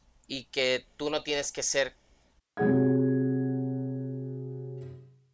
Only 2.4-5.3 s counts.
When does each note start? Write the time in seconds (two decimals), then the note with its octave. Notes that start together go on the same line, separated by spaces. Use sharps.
2.57 C3 F#3 G#4 F#5 G#6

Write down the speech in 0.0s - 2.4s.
y que tú no tienes que ser